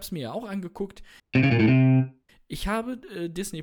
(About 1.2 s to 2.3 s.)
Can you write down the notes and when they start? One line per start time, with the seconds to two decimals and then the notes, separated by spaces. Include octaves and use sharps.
1.35 C3
1.43 C#3
1.51 A#2
1.60 A2
1.68 C3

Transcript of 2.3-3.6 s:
Ich habe äh, Disney